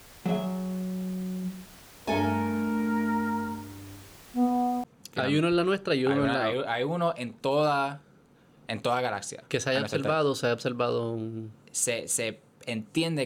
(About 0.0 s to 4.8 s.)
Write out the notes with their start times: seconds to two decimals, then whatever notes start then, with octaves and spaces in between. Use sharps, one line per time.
0.26 F#3 G#4 E5
2.07 G2 A3 A4 A#4 G#5
4.34 B3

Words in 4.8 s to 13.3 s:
Hay uno en la nuestra y Hay, uno en la hay- hay uno en toda, en toda galaxia. que se haya observado, se haya observado un... Se, se entiende